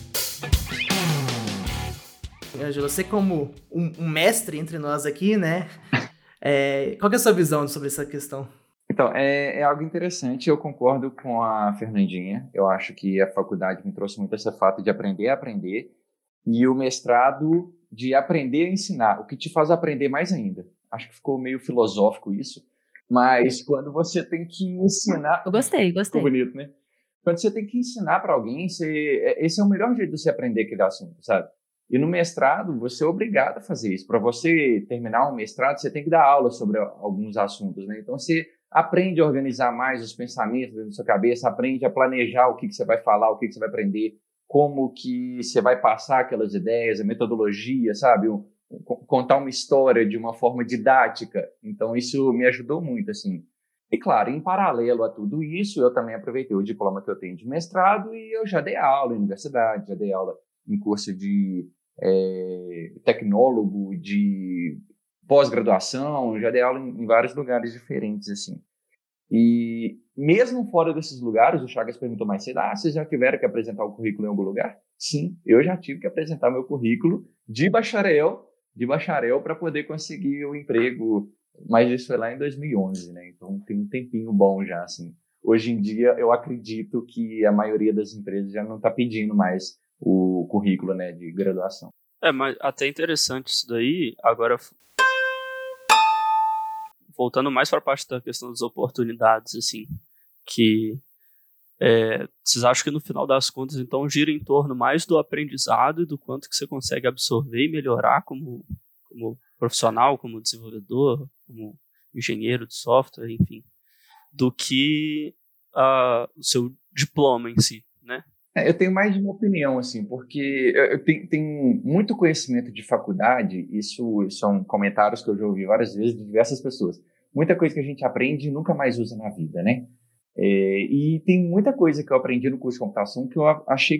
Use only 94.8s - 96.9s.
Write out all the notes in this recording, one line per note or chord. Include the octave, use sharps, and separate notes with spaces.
C5
A5 D#6